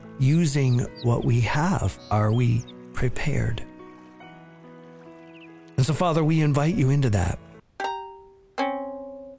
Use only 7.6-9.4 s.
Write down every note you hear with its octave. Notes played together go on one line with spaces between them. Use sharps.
G4 A#5
C4 C#4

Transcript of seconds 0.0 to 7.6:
using what we have? Are we prepared? And so, Father, we invite you into that.